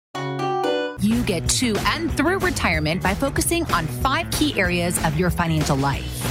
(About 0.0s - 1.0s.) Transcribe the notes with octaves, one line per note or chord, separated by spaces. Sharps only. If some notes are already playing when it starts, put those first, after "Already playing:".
C#3 F#4
F#4 G4
D4 B4